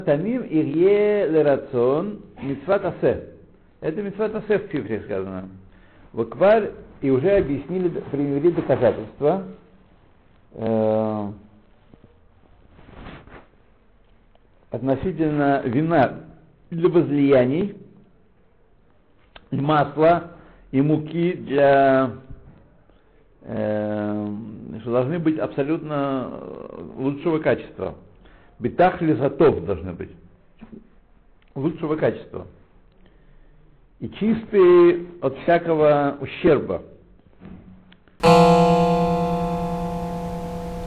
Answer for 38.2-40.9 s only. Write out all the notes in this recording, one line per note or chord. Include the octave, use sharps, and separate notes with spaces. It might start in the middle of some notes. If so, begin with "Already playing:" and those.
E3 F3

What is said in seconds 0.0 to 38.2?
Тамим Ирье Лерацион Митцват Асе. Это Митцват Асе в Сифре сказано. В Аквар и уже объяснили, привели доказательства. э, относительно вина для возлияний, масла и муки для э, что должны быть абсолютно э, лучшего качества. Битах лизатов должны быть лучшего качества. И чистые от всякого ущерба.